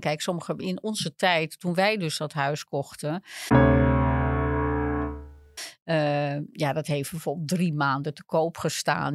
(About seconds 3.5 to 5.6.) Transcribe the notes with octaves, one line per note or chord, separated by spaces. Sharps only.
D2 C3 C#5